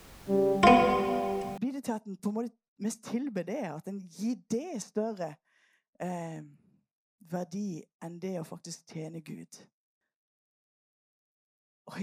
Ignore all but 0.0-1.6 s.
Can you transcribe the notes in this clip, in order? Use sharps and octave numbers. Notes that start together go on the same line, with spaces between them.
C#3 G3
G3 B3 F4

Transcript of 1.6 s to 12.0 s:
blir det til at en på en måte mest tilber det. At en gir det større eh, verdi enn det å faktisk tjene Gud. Og